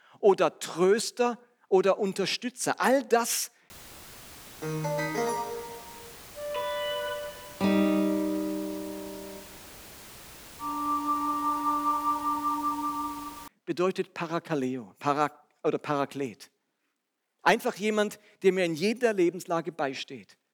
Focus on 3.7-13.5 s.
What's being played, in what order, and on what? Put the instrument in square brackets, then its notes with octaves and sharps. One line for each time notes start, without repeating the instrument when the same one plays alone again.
[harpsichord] D#3
D4
D#4 B5
G#3 A#3
A#5 D6
[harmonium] D5
[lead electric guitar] B4
[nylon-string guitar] G3 D#4
[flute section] D4 A#5 D6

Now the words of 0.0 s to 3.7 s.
oder Tröster oder Unterstützer. All das